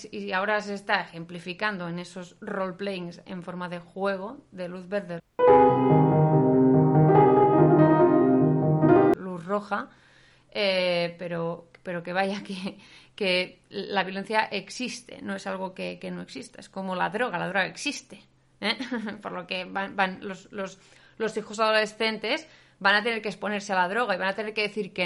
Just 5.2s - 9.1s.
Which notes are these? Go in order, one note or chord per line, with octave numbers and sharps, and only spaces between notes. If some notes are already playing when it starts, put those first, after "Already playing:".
B4
C3 G#4
C3
D#3
D#3
C3
C3
D#3
D#3
G4
C3 G#4
C3 G#4
D#4
D#3 F4
F4
D#3 D#4
D#4
C3 F4
C3
D#3
D#3
B2 D#4
F4
G4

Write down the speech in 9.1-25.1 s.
luz roja, eh, pero, pero que vaya que, que la violencia existe, no es algo que, no exista, es como la droga, la droga existe, ¿eh? por lo que van, van los, los, los hijos adolescentes van a tener que exponerse a la droga y van a tener que decir que